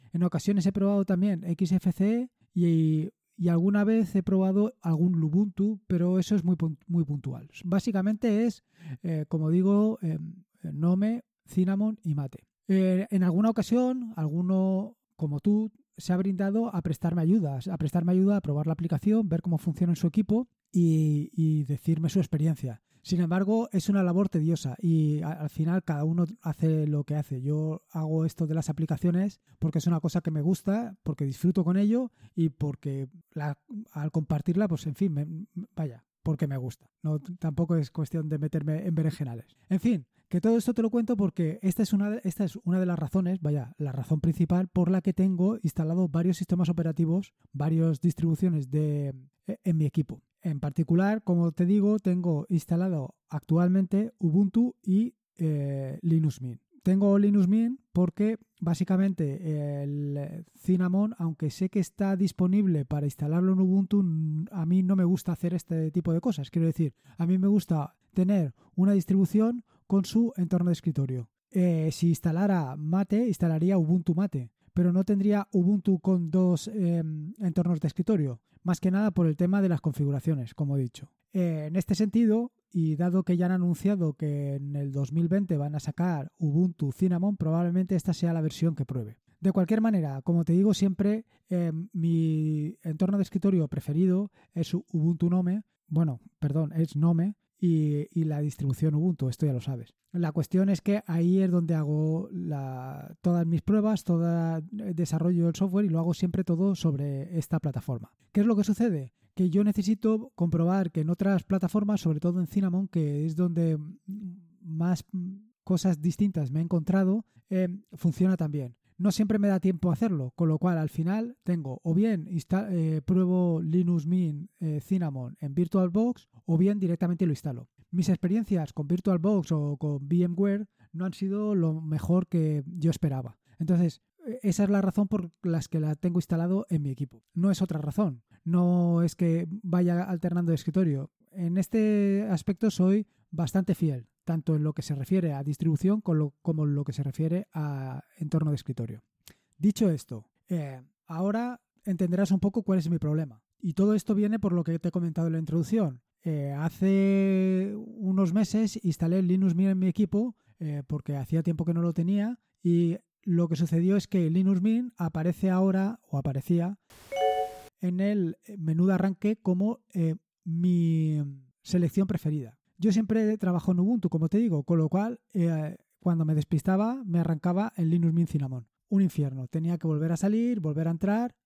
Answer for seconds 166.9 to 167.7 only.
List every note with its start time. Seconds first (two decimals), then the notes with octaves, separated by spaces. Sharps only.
167.12 C#5
167.16 F#5
167.21 A4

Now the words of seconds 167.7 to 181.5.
en el menú de arranque como mi selección preferida. Yo siempre trabajo en Ubuntu, como te digo, con lo cual eh, cuando me despistaba me arrancaba el Linux Mint Cinnamon. Un infierno. Tenía que volver a salir, volver a entrar.